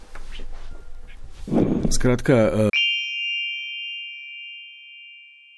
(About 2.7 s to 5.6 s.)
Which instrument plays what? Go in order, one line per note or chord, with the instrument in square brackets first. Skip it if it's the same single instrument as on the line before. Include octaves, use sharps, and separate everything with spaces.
[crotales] D7 D#7 F7 G7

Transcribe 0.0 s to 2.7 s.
Skratka, eh,